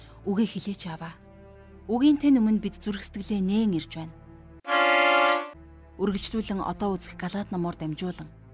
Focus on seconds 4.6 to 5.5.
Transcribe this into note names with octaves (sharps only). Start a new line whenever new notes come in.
C#4 D4 F4